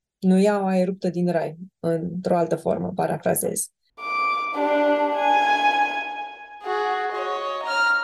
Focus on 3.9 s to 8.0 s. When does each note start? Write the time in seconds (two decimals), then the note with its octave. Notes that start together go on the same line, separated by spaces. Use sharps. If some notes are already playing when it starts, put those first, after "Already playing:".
4.00 D6
4.55 D4 G4
5.15 G#5
6.63 F#4 G#4
7.12 C#5 D#5
7.63 A#5 F6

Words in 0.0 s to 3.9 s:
nu iau aia ruptă din rai, într-o altă formă, parafrazez.